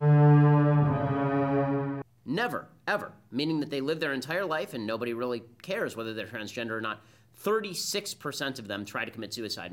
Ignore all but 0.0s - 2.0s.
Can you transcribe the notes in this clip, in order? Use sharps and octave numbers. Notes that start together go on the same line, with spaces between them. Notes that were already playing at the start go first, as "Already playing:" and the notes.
Already playing: D3
C#3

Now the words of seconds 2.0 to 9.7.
Never, ever. Meaning that they live their entire life and nobody really cares whether they're transgender or not. 36% of them try to commit suicide.